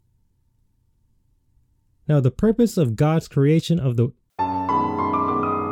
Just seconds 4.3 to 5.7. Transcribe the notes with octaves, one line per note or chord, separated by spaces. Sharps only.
F#2 A5
D#3 G#3 B3 B5
F#2 C6
D6
D#3 G#3 B3 D6
D#6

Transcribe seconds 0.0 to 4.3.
Now the purpose of God's creation of the